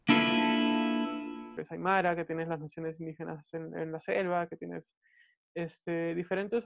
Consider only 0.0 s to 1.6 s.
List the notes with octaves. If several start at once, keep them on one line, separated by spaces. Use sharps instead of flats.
A#3 D4 E4 F4 A4 B4